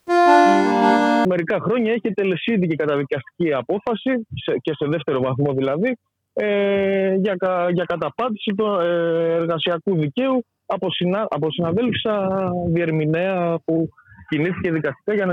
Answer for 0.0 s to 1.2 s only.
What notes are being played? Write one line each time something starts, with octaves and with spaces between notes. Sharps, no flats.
F4
D4
G3
A#3
D4
A#3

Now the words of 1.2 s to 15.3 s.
μερικά χρόνια έχει τελεσίδη και καταδικαστική απόφαση και σε δεύτερο βαθμό δηλαδή ε, για, για καταπάτηση του ε, εργασιακού δικαίου από, συνα, από συναδέλφισσα διερμηνέα που κινήθηκε δικαστικά για να